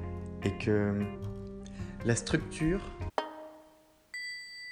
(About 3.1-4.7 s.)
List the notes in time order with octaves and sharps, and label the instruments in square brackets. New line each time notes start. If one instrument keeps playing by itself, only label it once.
[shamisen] D#4
[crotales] B6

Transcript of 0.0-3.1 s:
et que la structure